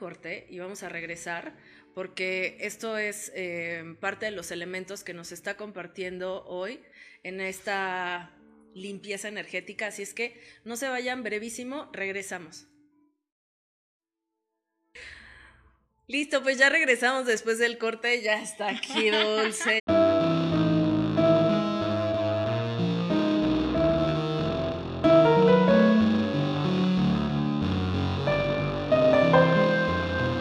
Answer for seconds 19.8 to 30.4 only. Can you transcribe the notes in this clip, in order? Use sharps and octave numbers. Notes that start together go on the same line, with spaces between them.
G2 E4
E3
A1 D#4
A1
D#3 E4
G#3
G#2
G#2
A#2
F3
G#3 D#4
B1
D#2 E4
D#3
F1
F1
D#3 E4
A#4
F#3
B4
A3 C#5
G2
D3
F#3
D2
D2
F#2
C#3
G1 D5
G1
C3 D#5
D5
E3
C5
G#3
F2
B2